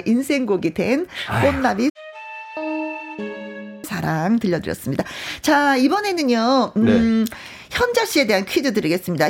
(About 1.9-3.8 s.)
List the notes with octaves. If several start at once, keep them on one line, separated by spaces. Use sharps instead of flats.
D#5
A5
D#4
G#3 C#5